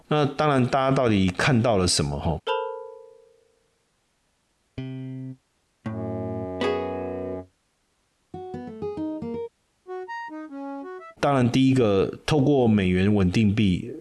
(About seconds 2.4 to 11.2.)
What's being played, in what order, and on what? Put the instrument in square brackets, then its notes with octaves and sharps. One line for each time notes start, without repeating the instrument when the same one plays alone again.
[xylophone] A4 A#4 C5 A5 B5 F7
[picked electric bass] C3
[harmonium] F#2 [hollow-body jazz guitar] A2
[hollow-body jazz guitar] B3 F#4 G#4
[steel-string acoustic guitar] F#4
B3
A3
G#4
D#4
A#3
A#4
[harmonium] F#4
A#5
D#4
C#4
F#4
E5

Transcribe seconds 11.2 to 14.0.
当然，第一一个透过美元稳定币。